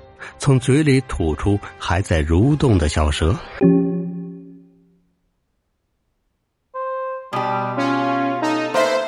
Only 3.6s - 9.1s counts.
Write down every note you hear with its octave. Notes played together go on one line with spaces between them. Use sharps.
F3 C#4 G4
C5
B2 G3 G4
C#4 F4
D#4 A4
A#3 B3 C5 E5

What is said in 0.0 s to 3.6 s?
从嘴里吐出还在蠕动的小蛇，